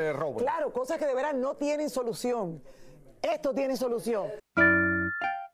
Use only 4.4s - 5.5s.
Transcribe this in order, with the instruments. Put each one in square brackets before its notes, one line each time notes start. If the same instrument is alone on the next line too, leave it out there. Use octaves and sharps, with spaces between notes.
[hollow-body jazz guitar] F#2 E4 D5 [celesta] F6 A6
[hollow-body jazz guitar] F5 G5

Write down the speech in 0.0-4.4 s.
le roben. Claro, cosas que de verdad no tienen solución. Esto tiene solución.